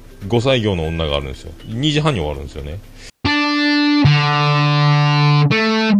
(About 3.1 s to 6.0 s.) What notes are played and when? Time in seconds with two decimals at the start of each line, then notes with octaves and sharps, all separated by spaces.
3.25 D4
4.05 D3
5.51 A3